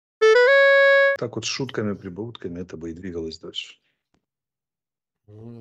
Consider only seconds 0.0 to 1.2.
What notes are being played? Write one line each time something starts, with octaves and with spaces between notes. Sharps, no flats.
A4
B4
C#5